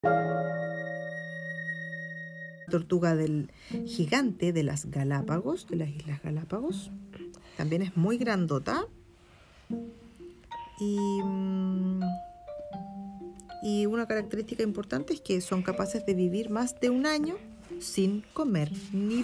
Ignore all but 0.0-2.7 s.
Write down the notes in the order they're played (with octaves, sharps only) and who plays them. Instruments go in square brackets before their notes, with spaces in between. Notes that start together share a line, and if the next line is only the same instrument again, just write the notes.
[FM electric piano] E3 C#5 D5 [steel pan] G#4 F5 [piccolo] A#6